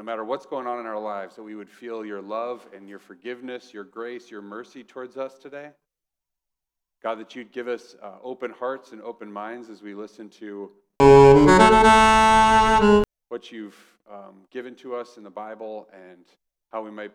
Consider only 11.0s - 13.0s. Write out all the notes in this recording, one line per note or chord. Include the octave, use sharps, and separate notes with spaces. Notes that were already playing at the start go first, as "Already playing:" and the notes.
Already playing: C#3
D3
F#3
A3
A3
A3
G#3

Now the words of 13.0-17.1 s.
what you've um, given to us in the Bible and how we might